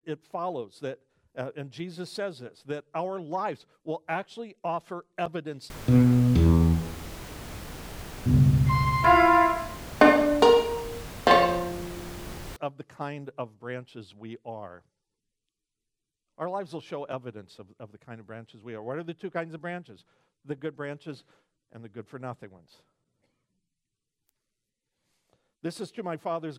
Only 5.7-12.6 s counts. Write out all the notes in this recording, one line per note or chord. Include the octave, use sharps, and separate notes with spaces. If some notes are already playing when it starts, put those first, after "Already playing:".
B2
E2
C#2 G2 B2
C6
E4 F4 F5
D4
A#4
F3 C#5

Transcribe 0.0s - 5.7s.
it follows that uh, and Jesus says this, that our lives will actually offer evidence